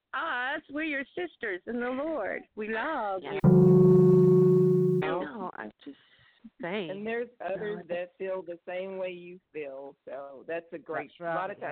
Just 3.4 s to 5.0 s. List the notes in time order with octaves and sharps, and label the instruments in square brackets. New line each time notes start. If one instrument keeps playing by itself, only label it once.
[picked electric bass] D3 F3 G3 [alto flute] F#4